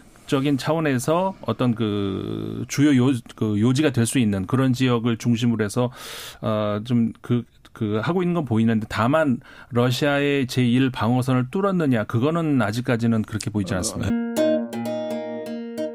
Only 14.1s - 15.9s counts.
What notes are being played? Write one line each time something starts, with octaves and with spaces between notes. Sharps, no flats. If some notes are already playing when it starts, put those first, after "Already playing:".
Already playing: A#3
A#2 D#4
A#2
D#4
A#3
A#3
D#4